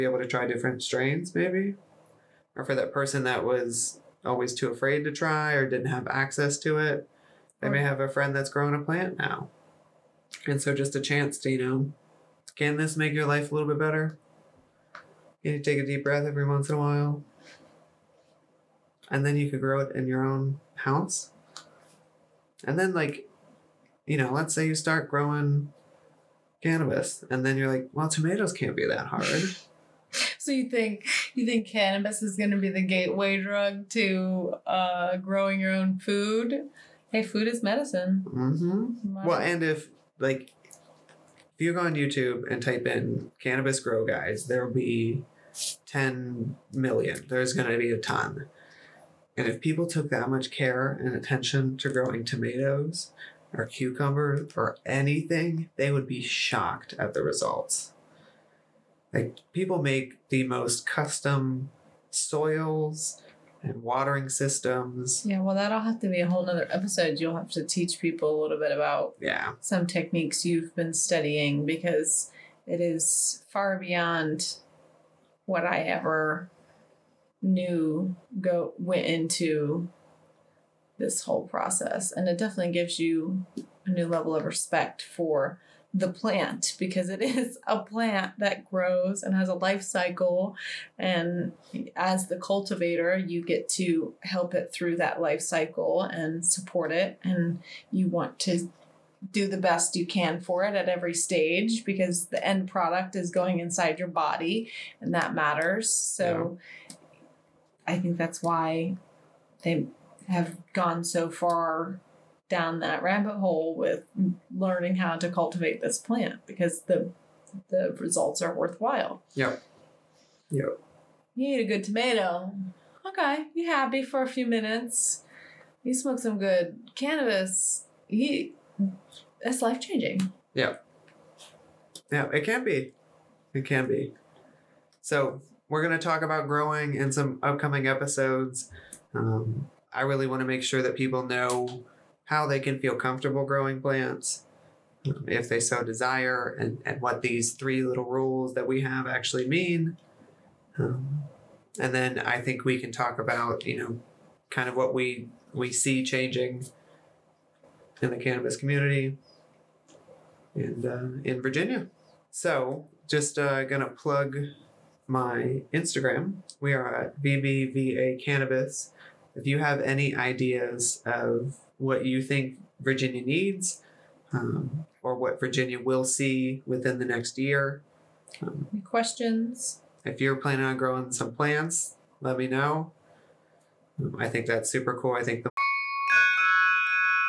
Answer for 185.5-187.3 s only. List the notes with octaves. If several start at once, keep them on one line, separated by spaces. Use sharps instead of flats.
C#6 C#7
F#6 G#6 D#7
E6 D#7
D#7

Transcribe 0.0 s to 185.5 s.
able to try different strains, maybe, or for that person that was always too afraid to try or didn't have access to it, they may have a friend that's growing a plant now. And so just a chance to, you know, can this make your life a little bit better? Can you take a deep breath every once in a while. And then you could grow it in your own house. And then, like, you know, let's say you start growing cannabis, and then you're like, well, tomatoes can't be that hard. So So you think you think cannabis is going to be the gateway drug to uh, growing your own food? Hey, food is medicine. Mm-hmm. Well, and if like if you go on YouTube and type in cannabis grow guys, there'll be 10 million. There's going to be a ton. And if people took that much care and attention to growing tomatoes or cucumbers or anything, they would be shocked at the results. Like people make the most custom soils and watering systems. Yeah, well, that'll have to be a whole nother episode. You'll have to teach people a little bit about Yeah. some techniques you've been studying because it is far beyond what I ever knew go went into this whole process. And it definitely gives you a new level of respect for the plant because it is a plant that grows and has a life cycle. And as the cultivator you get to help it through that life cycle and support it. And you want to do the best you can for it at every stage because the end product is going inside your body and that matters. So I think that's why they have gone so far down that rabbit hole with learning how to cultivate this plant because the the results are worthwhile. Yep. Yep. You eat a good tomato. Okay, you happy for a few minutes. You smoke some good cannabis. You it's life changing. Yeah. Yeah, it can be. It can be. So, we're going to talk about growing in some upcoming episodes. Um, I really want to make sure that people know how they can feel comfortable growing plants um, if they so desire, and, and what these three little rules that we have actually mean. Um, and then I think we can talk about, you know, kind of what we we see changing in the cannabis community and uh, in Virginia. So, just uh, gonna plug my Instagram. We are at VBVA Cannabis. If you have any ideas of what you think Virginia needs, um, or what Virginia will see within the next year, um, Any questions? if you're planning on growing some plants, let me know. Um, I think that's super cool. I think the